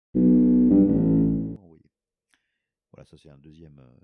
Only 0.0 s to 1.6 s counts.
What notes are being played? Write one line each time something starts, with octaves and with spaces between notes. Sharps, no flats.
B1
G2
A1